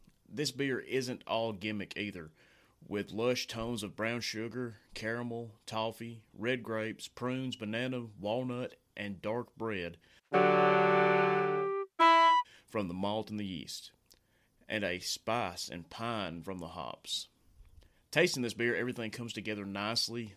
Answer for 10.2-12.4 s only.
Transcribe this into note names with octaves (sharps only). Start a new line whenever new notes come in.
D3 F#3 G4
E4 B5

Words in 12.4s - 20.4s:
from the malt and the yeast, and a spice and pine from the hops. Tasting this beer, everything comes together nicely.